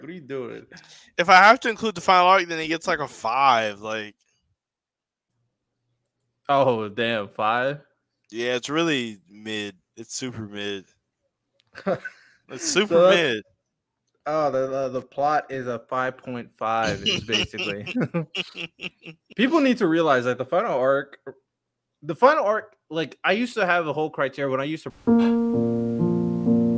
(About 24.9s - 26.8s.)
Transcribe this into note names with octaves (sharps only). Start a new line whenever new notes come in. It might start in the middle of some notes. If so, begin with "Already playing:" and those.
A#3
A#2
F3
A#2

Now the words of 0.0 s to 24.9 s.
What are you doing? If I have to include the final arc, then it gets like a five. Like, Oh damn, five. yeah, it's really mid. It's super mid. It's super So mid. Oh, the, the the plot is a five point five. Is basically. people need to realize that the final arc the final arc like i used to have a whole criteria when i used to